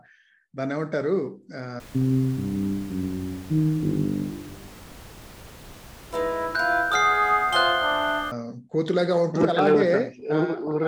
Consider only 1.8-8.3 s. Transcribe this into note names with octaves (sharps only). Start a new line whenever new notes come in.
C3
G2
F#2
D#3
G1
G#3 D#4 E4 B4
E3 E4 F4 F#6 G6
E2 B3 G#4 F#5 D#6 F6 C7
F4 C5 E5 G#5 F#6 G7
D4